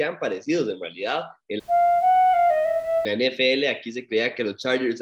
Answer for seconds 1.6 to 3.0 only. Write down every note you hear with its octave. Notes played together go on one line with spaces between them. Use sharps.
F5
F#5
F5
D#5
E5
E5